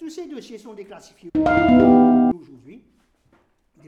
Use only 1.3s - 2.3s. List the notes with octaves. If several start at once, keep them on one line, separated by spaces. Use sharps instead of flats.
D#4
F5
E4
B3
G4